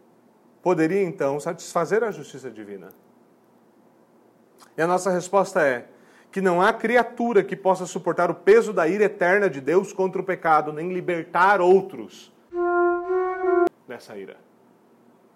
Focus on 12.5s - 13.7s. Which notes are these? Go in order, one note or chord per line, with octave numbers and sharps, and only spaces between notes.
F4
F#4
F4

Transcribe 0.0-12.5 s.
poderia então satisfazer a justiça divina. E a nossa resposta é que não há criatura que possa suportar o peso da ira eterna de Deus contra o pecado, nem libertar outros